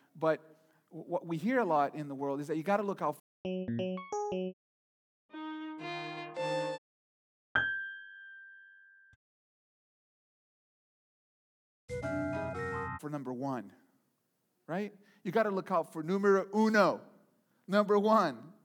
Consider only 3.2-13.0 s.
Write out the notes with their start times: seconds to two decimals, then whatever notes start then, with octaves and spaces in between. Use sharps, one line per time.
3.45 F#3
3.68 A#2
3.79 F#3
3.97 C#6
4.12 G#4
4.32 F#3
5.30 D#4
5.82 D#3 F4
6.37 D#3 D4 C5 A5
7.55 G6 G#6
11.90 F#1 B1 B4 C7
12.03 E1 F#2 C3 D4 E5 G#5 F6 G6
12.33 G3 D#4 G#4 D#7
12.55 F#4 A#4 E6 A#6
12.72 A5 C6 D#6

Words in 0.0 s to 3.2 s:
But what we hear a lot in the world is that you got to look out